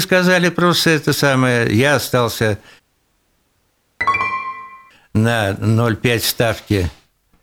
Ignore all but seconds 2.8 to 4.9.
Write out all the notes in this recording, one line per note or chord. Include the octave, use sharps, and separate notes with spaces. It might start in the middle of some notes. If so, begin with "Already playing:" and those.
B6
C#6
D7
C6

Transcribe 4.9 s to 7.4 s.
на 0,5 ставки